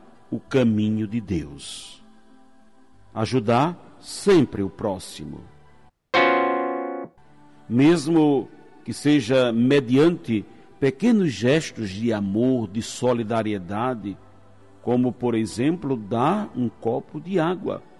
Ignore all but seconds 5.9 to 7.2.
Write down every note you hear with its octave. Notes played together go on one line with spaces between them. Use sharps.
B3 C#4 F4 F#4 C5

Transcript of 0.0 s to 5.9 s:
o caminho de Deus. Ajudar sempre o próximo,